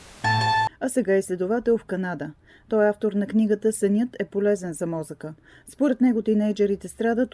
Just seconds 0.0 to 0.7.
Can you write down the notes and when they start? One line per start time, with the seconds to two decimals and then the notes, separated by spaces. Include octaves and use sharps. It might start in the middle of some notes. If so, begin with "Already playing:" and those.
0.24 A2 A5
0.41 A5